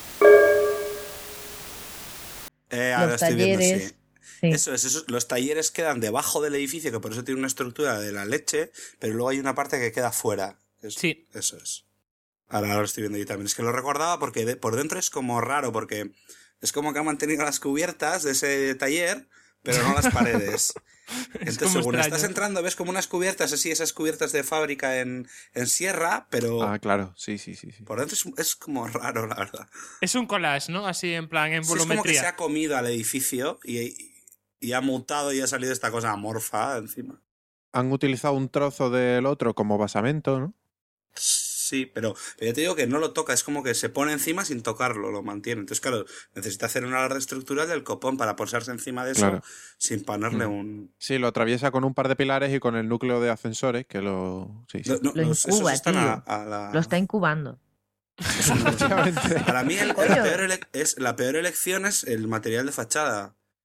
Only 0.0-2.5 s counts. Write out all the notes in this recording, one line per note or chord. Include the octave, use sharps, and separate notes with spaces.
G#4 D5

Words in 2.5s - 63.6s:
Eh, ahora los estoy viendo, talleres. sí. Sí. Eso es, eso, los talleres quedan debajo del edificio, que por eso tiene una estructura de la leche, pero luego hay una parte que queda fuera. Es- Sí. Eso es. Ahora lo estoy viendo yo también. Es que lo recordaba porque de- por dentro es como raro, porque es como que han mantenido las cubiertas de ese taller, pero no las paredes. Entonces, según extraño. estás entrando, ves como unas cubiertas así, esas cubiertas de fábrica en, en sierra, pero Ah, claro, sí, sí, sí. sí. por dentro es, es como raro, la verdad. Es un collage, ¿no? Así en plan, en Sí, es como que volumetría. se ha comido al edificio y, y ha mutado y ha salido esta cosa amorfa encima. Han utilizado un trozo del otro como basamento, ¿no? Sí, pero, pero ya te digo que no lo toca, es como que se pone encima sin tocarlo, lo mantiene. Entonces, claro, necesita hacer una alarde estructural del copón para posarse encima de eso Claro. sin ponerle Mm. un... Sí, lo atraviesa con un par de pilares y con el núcleo de ascensores que lo... Sí, sí. No, no, Lo los- incuba, están a, tío. a la... Lo está incubando. Para mí el- Coño. la, peor ele- es, la peor elección es el material de fachada,